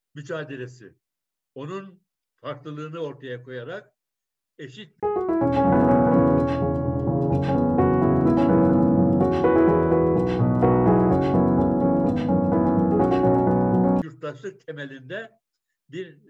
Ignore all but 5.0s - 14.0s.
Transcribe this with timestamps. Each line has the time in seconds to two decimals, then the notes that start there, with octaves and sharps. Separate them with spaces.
5.03 G#4
5.16 F#4
5.29 E4
5.41 E1 C#4
5.56 C#4
5.65 E2 C#3 F#3
5.72 B3 E4
5.83 B3
5.88 E1 C#4
6.07 B3
6.12 E2 C#3 F#3 C#4
6.35 E1
6.60 E2 C#3
6.84 E1
7.07 E2 C#3
7.30 F#1 C#4
7.48 C#4
7.54 E2 C#3 B3
7.78 F#1 F#4 B4
8.01 E2 C#3 E4 G#4
8.25 G#1 B3 E4
8.37 C#4
8.49 F#2 C#3 E3 B3
8.60 C#4
8.70 G#1 B3
8.78 C#4
8.97 F#2 C#3 E3
9.20 E2 C#4 F#4
9.44 E3 F#4 B4
9.55 E4 G#4
9.68 E2 E4 G#4
9.91 E3 F#4 B4
10.15 B1
10.39 B2 F#3
10.62 B1 F#4 B4
10.86 B2 F#3 E4 G#4
11.10 F#1 C#4 F#4
11.33 F#2 E3 B3 E4
11.58 F#1 C#4
11.81 F#2 E3 C#4
12.04 G#1 B3
12.28 F#2 E3 C#4
12.52 G#1 B3 E4
12.64 C#4
12.76 F#2 E3
12.92 G#4
12.99 B1 C#4 F#4
13.11 C#4 F#4
13.23 B2 F#3 C#4
13.35 C#4
13.47 B1 B3
13.71 B2 F#3
13.84 C#4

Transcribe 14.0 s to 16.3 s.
yurttaşlık temelinde bir